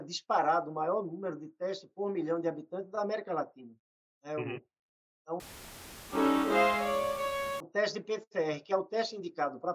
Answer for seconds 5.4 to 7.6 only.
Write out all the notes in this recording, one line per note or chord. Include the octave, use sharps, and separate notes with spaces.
G3 C#4 D#4 F#4 G4 A4
G#3 E4 G#4 C5 D#5 F5
C#5 D5
C#5